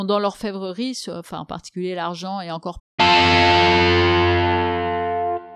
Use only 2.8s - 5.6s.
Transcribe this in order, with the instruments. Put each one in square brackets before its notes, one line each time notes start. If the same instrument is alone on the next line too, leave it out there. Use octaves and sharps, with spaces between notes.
[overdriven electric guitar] F4 A4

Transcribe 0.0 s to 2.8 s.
dans l'orfèvrerie, enfin en particulier l'argent et encore